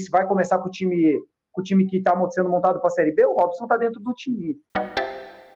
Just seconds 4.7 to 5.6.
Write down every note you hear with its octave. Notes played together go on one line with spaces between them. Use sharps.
F#3 G3 B3 D#4 F#4
C4 F4 G4 E5 A5